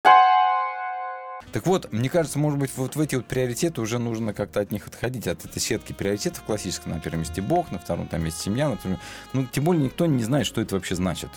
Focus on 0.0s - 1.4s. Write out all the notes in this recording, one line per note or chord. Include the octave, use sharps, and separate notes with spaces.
C5 F#5 G#5